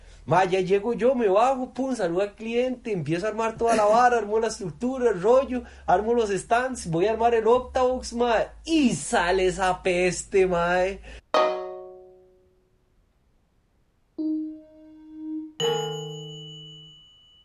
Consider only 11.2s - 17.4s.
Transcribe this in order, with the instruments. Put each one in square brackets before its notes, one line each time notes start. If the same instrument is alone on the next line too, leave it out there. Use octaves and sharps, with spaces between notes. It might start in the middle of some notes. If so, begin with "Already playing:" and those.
[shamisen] F#3 D#5
[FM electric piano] D#4
[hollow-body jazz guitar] D#3 A4 G#5 [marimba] A#4 [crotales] F#7